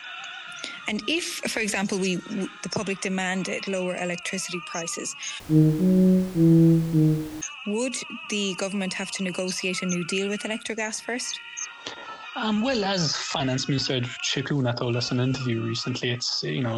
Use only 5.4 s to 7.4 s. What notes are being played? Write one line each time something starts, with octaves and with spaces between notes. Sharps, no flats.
D#3
F#3
E3
D#3